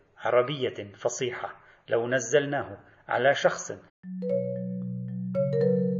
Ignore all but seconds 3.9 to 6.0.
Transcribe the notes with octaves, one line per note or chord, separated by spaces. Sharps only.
F#3
B4
B2 C#5
F#3
B2
F#3
C#3 C#5
A#4
F#3 B4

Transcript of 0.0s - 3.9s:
عربية فصيحة لو نزلناه على شخص